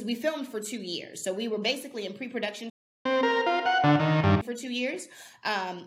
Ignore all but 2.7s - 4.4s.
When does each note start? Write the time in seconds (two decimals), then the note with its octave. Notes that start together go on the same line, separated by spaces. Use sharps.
3.05 C4
3.23 A#4
3.46 F4
3.66 F#5
3.84 D3
4.00 D#3
4.24 G2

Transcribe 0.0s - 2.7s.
we filmed for two years. So we were basically in pre production